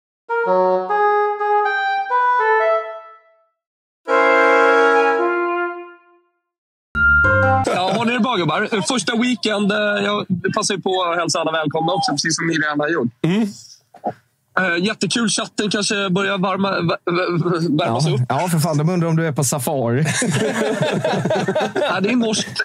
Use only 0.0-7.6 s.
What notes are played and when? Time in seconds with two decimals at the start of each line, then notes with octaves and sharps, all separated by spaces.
0.29 A#4
0.46 F#3
0.89 G#4
1.40 G#4
1.65 G5
2.10 B4
2.39 A4
2.60 E5
4.08 C#4 E4 A#4 C5
4.92 G#5
5.17 F4
6.95 D2 F6
7.24 G2 C5
7.42 C4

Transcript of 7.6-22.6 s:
ja, ni det bra gubbar? Första weekend. eh, Jag passar på att hälsa alla välkomna också, precis som ni redan har gjort. Eh, jättekul. Chatten kanske börjar varma, vä- vä- värmas upp. Ja, ja, för fan. De undrar om du är på safari. Ja, det är norskt.